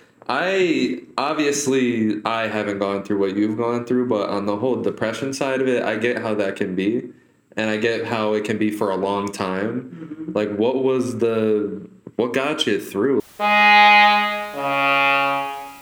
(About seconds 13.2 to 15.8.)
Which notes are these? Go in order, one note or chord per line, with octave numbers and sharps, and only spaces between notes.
G#3
C#3